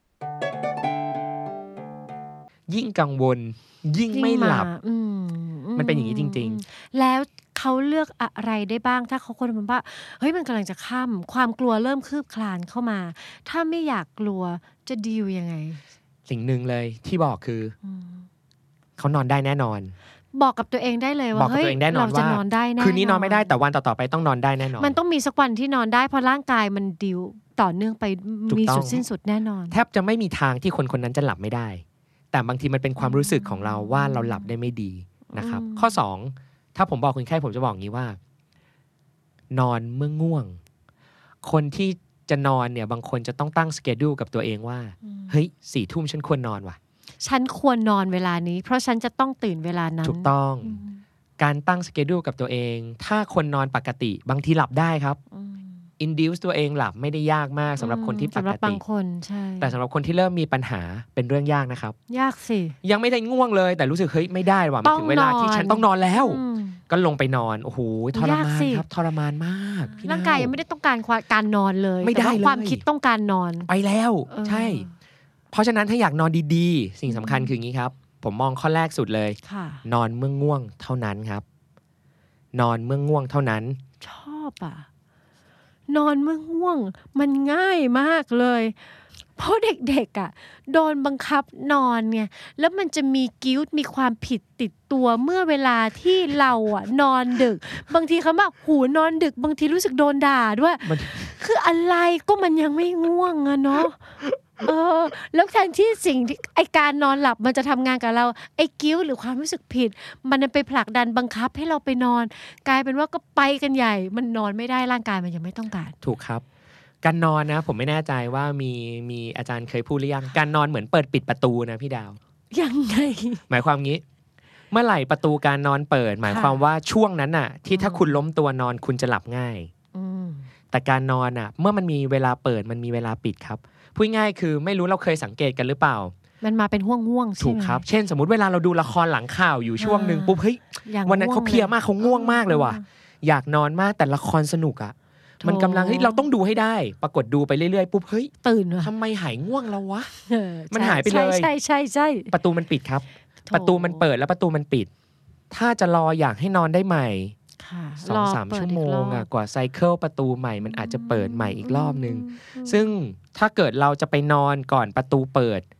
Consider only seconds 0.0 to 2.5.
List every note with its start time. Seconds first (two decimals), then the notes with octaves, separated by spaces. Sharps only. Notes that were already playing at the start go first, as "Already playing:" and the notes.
0.21 D3
0.42 C#5 E5
0.52 D2
0.63 D5 F#5
0.77 A5
0.83 D3 E5 G5
1.15 D3
1.46 G3
1.77 D2
2.09 D2